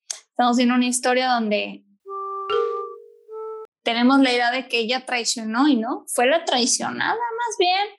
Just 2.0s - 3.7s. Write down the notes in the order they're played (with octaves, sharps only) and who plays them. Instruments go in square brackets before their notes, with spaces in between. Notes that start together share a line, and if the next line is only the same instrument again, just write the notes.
[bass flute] G4
[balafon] G#4 A#4
[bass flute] A4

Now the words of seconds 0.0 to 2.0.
estamos viendo una historia donde